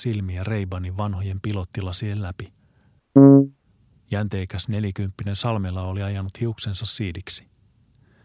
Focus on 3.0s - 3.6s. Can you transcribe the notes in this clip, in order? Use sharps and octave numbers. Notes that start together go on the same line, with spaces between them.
C#3